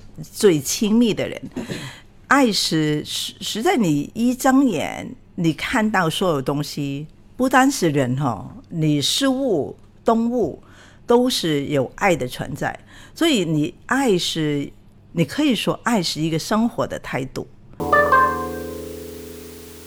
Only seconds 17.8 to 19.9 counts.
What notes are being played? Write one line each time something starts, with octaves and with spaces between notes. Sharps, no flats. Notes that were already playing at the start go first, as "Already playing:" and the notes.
Already playing: E2 D3
D5
C5